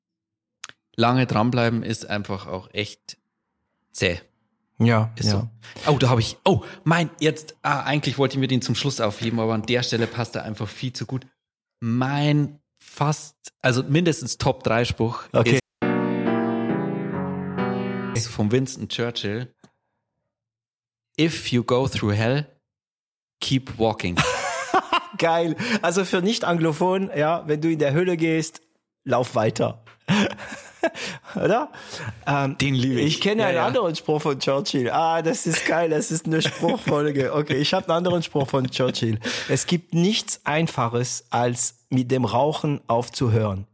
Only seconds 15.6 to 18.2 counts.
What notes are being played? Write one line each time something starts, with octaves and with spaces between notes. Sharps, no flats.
B2 F#3 A#3 D4
A#2 A#3 E4 G4
C#3 E3 G3
F#2 C#3 F#3
B2 G3 B3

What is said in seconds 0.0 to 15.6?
lange dranbleiben ist einfach auch echt zäh. Ja, ist ja. so. Oh, da habe ich. Oh, mein jetzt. Ah, eigentlich wollte ich mir den zum Schluss aufheben, aber an der Stelle passt er einfach viel zu gut. Mein fast, also mindestens Top 3 Spruch okay.